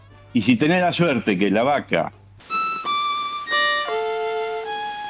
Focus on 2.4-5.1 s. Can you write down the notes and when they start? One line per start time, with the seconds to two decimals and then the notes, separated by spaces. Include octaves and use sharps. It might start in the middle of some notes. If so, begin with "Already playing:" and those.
2.51 E6
2.87 D6
3.49 D5 A#6
3.88 A4 F5
4.66 G#5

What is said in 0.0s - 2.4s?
y si tenés la suerte que la vaca